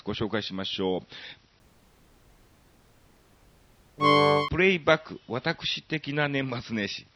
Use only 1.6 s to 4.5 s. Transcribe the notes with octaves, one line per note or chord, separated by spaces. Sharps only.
G2 D3 C6 C#6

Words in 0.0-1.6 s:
ご紹介しましょう。